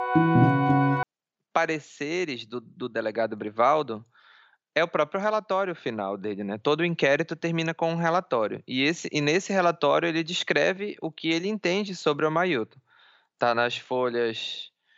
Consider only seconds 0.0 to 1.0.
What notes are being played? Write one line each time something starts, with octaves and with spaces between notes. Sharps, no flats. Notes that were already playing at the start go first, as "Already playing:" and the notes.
Already playing: F#4 B4 F#5
E3
B2
C#3
C#3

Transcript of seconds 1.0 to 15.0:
pareceres do, do delegado Brivaldo é o próprio relatório final dele, né? Todo inquérito termina com um relatório. E, esse, e nesse relatório ele descreve o que ele entende sobre o Mailton. Está nas folhas